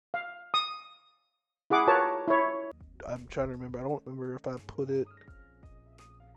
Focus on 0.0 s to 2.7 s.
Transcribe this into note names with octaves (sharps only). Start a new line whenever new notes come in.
F5
D#6
E4 G#4 F#5 D6
F4 F#4 A#4 B4 C#5 A5
E4 C#5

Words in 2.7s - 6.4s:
I'm trying to remember. I don't remember if I put it.